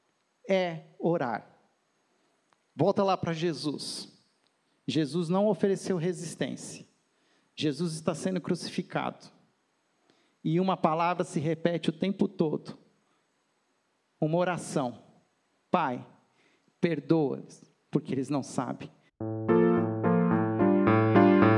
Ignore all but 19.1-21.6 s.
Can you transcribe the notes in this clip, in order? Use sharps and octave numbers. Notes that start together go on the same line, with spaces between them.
A2
F3 A#3 F4 A4
A2
F3 A#3 F4 A4
A2
G3 D4 F4
A2
G3 D4 F4
A2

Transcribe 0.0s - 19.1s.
é orar. Volta lá para Jesus. Jesus não ofereceu resistência. Jesus está sendo crucificado. E uma palavra se repete o tempo todo. Uma oração. Pai, perdoa-lhes, porque eles não sabem